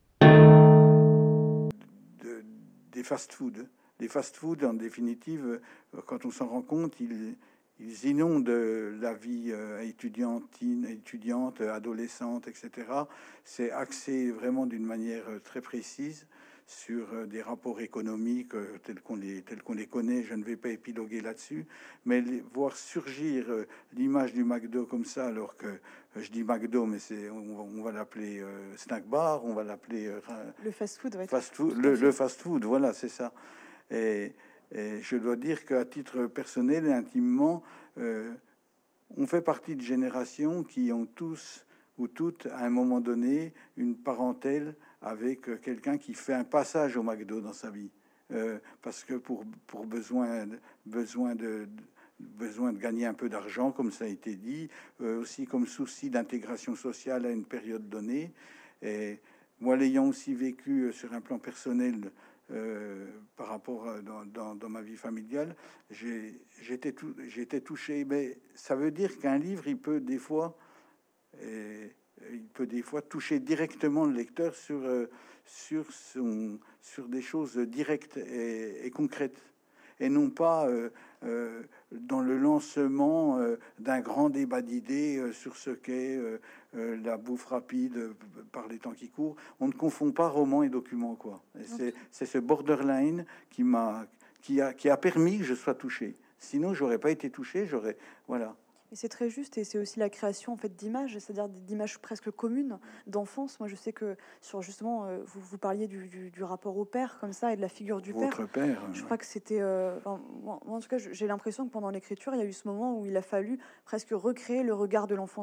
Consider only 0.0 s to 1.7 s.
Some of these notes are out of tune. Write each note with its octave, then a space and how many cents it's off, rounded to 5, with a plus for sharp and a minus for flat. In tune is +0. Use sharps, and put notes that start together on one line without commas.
D#3 -10 A3 +0